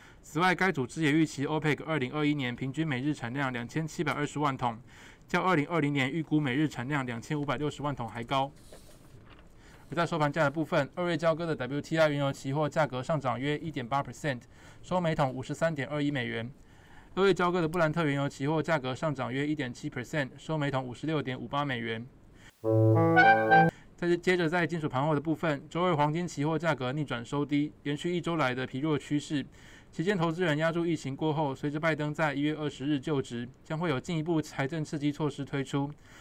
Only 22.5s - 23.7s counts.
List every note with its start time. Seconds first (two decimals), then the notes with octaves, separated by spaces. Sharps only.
22.64 A2
22.93 E3
23.17 F#5
23.22 A2 G5
23.50 E3 G5